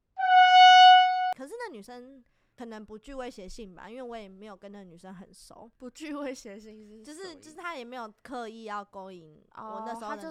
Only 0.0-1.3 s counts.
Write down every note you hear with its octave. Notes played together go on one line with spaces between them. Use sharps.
F#5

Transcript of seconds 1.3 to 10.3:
可是那女生可能不具威胁性吧，因为我也没有跟那个女生很熟。不具威胁性是，就是就是她也没有刻意要勾引我那时候的男朋友。